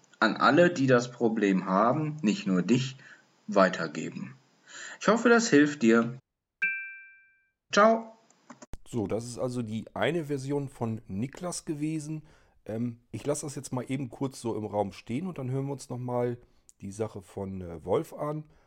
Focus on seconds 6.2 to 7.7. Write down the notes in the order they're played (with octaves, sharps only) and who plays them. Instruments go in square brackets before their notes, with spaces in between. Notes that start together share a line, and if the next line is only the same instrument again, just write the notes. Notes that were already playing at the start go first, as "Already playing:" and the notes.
[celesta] G6 D7 E7